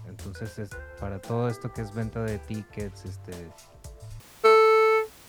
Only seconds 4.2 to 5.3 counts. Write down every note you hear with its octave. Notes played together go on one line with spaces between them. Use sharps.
A4